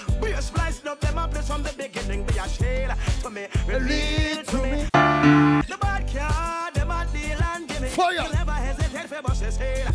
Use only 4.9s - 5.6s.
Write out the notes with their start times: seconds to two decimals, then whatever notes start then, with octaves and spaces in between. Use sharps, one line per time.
4.94 D2 D4 F4
5.23 D3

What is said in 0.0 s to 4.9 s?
Be a splice up them a play from the beginning. Be a shade for me, reveal to me.